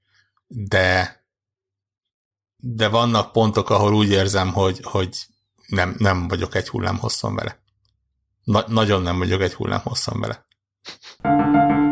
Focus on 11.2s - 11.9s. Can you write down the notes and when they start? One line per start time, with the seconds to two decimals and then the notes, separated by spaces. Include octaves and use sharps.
11.24 D3 F5
11.39 D3
11.54 D3 F5
11.70 D3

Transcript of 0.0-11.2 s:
de de vannak pontok, ahol úgy érzem, hogy, hogy nem, nem vagyok egy hullám hosszon vele. Na, nagyon nem vagyok egy hullám hosszon vele.